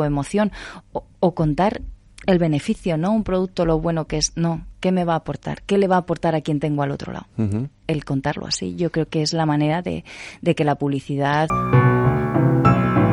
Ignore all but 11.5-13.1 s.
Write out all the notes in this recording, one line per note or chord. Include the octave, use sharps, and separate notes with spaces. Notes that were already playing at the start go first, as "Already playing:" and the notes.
Already playing: B1 D6
B2
D2
C3 E3
B1 E6
A2 E3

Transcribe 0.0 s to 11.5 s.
de emoción, o, o contar el beneficio, no un producto lo bueno que es, no, ¿qué me va a aportar? ¿Qué le va a aportar a quien tengo al otro lado? El contarlo así, yo creo que es la manera de, que la publicidad